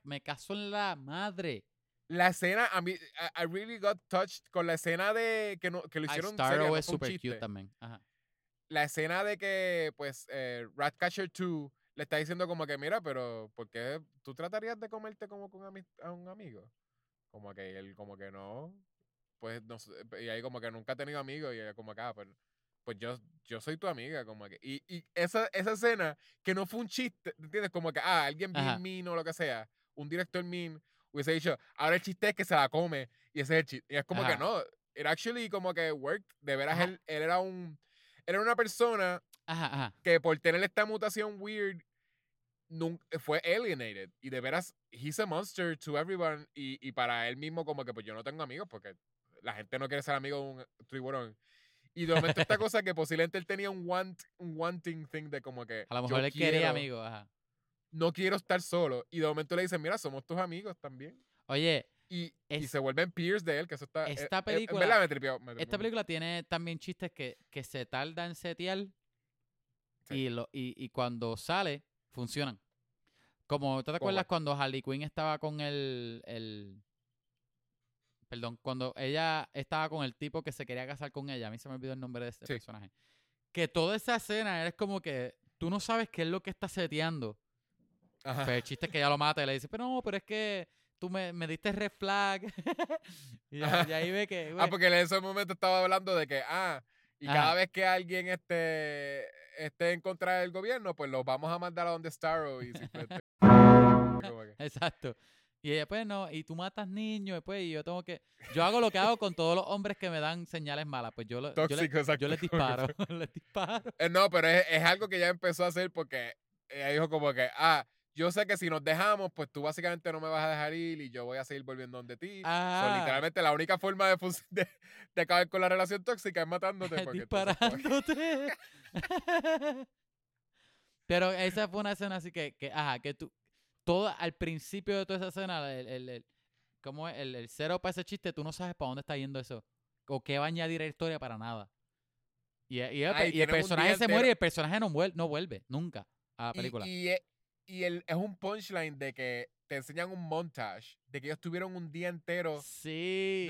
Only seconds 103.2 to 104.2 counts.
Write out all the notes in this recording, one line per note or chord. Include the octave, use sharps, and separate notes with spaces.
C#2 B2